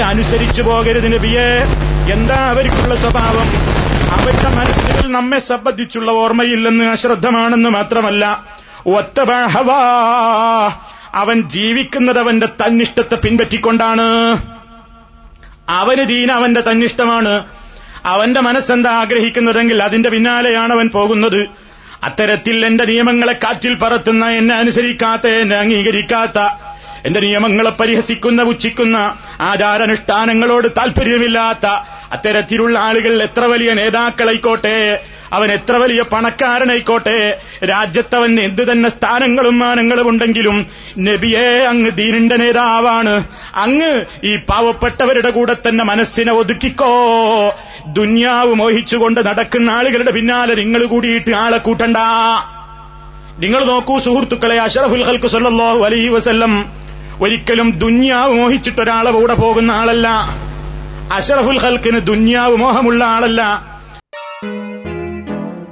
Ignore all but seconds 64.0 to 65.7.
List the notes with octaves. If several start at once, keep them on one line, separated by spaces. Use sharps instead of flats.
D5 A#5 C#6 E6 F6
G#3 B4 F#6 C7 D#7
E2 G#3 F4 B6 D7 E7
E3 G#3 B3 D4
F3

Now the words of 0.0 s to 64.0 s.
അനുസരിച്ചു പോകരുത് നബിയെ. എന്താ അവർക്കുള്ള സ്വഭാവം? അവരുടെ മനസ്സിൽ നമ്മെ സംബന്ധിച്ചുള്ള ഓർമ്മയില്ലെന്ന് അശ്രദ്ധമാണെന്ന് മാത്രമല്ല. ഒത്തബഹവാ. അവൻ ജീവിക്കുന്നത് അവന്റെ തന്നിഷ്ടത്തെ പിൻപറ്റിക്കൊണ്ടാണ്. അവന് ദീൻ അവന്റെ തന്നിഷ്ടമാണ്. അവന്റെ മനസ്സെന്താ ആഗ്രഹിക്കുന്നതെങ്കിൽ അതിന്റെ പിന്നാലെയാണ് അവൻ പോകുന്നത്. അത്തരത്തിൽ എന്റെ നിയമങ്ങളെ കാറ്റിൽ പറത്തുന്ന എന്നെ അനുസരിക്കാത്ത എന്നെ അംഗീകരിക്കാത്ത എന്റെ നിയമങ്ങളെ പരിഹസിക്കുന്ന പുച്ഛിക്കുന്ന ആചാരാനുഷ്ഠാനങ്ങളോട് താൽപര്യമില്ലാത്ത അത്തരത്തിലുള്ള ആളുകൾ എത്ര വലിയ നേതാക്കളായിക്കോട്ടെ അവൻ എത്ര വലിയ പണക്കാരനായിക്കോട്ടെ? രാജ്യത്തവൻ എന്ത് തന്നെ സ്ഥാനങ്ങളും മാനങ്ങളും ഉണ്ടെങ്കിലും നബിയെ അങ്ങ് ദീനിന്റെ നേതാവാണ്. അങ്ങ് ഈ പാവപ്പെട്ടവരുടെ കൂടെ തന്നെ മനസ്സിനെ ഒതുക്കിക്കോ. ദുന്യാവ് മോഹിച്ചുകൊണ്ട് നടക്കുന്ന ആളുകളുടെ പിന്നാലെ നിങ്ങൾ കൂടിയിട്ട് ആളെ കൂട്ടണ്ട. നിങ്ങൾ നോക്കൂ സുഹൃത്തുക്കളെ അഷറഫുൽ ഹൽക്ക് സല്ലാഹു അലൈഹി വസല്ലം ഒരിക്കലും ദുന്യാവ് മോഹിച്ചിട്ട് ഒരാളെ കൂടെ പോകുന്ന ആളല്ല. അഷറഫുൽ ഹൽക്കിന് ദുന്യാവ് മോഹമുള്ള ആളല്ല.